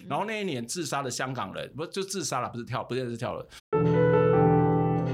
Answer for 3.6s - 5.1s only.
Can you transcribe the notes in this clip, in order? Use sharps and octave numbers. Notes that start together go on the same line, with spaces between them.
E1 E2 D3 A4
B4
A4
E1 E2 D3 G4
C3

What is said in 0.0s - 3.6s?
然后那一年自杀的香港人不就自杀了，不是跳，不是是跳楼。